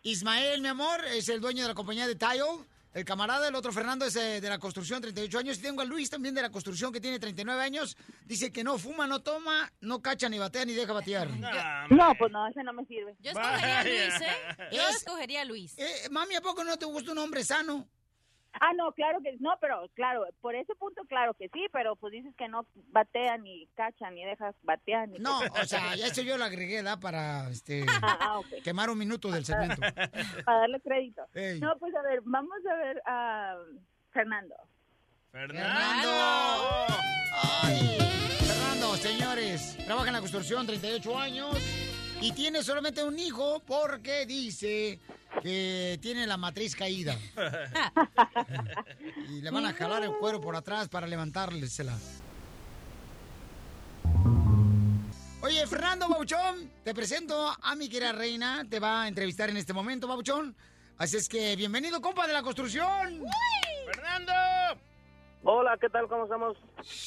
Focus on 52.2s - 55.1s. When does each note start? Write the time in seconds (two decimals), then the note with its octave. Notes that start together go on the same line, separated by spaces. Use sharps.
54.05 E2
54.15 F#2
54.26 A#2
54.36 E2
54.46 G#2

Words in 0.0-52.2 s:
Ismael, mi amor, es el dueño de la compañía de Tile. El camarada, el otro Fernando es eh, de la construcción, 38 años. Y tengo a Luis también de la construcción, que tiene 39 años. Dice que no fuma, no toma, no cacha, ni batea, ni deja batear. No, pues no, ese no me sirve. Yo escogería a Luis, ¿eh? Yo Es- escogería a Luis. Eh, mami, ¿a poco no te gusta un hombre sano? Ah, no, claro que no, pero claro, por ese punto, claro que sí, pero pues dices que no batea ni cacha ni dejas batear. Ni No, o sea, ya eso yo lo agregué, ¿da? Para este, Ah, ah, quemar un minuto del segmento. Para darle crédito. Ey. No, pues a ver, vamos a ver a Fernando. ¡Fernando! ¡Ay! Fernando, señores, trabaja en la construcción, 38 años, y tiene solamente un hijo porque dice que tiene la matriz caída. y le van a jalar el cuero por atrás para levantársela.